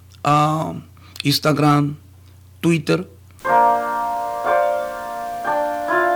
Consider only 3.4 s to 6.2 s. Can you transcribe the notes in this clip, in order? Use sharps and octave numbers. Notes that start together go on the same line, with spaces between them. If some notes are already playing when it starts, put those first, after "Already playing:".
A#3 D4 C5
C5 D5 F5 F#5
D4 G5
E4 F4 F5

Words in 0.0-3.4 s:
ah, Instagram, Twitter,